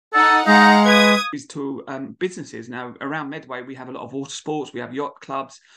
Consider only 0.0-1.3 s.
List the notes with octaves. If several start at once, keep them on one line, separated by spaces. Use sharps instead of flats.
D#4 A4 F#5
G#3 D#4 F5 F#5 A#5
B4 D#6 G#6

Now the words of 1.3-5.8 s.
is to um, businesses. Now, around Medway, we have a lot of water sports, we have yacht clubs,